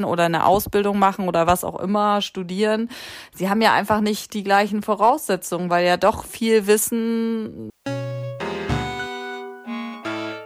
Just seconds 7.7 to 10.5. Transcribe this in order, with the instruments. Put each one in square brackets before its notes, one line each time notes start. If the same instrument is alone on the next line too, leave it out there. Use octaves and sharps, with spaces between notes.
[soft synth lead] B2 [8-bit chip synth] C#4 [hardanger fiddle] C#5
[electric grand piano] E2 F3 G#3 [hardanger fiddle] A#3 [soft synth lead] G4
[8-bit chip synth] C#2 A#2 D3 [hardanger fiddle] B3 F#5
[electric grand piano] F#6
[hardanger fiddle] G#3 C#6 [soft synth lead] A#3
[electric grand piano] A2 E4 F6 [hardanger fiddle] A4 D5 [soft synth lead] D#5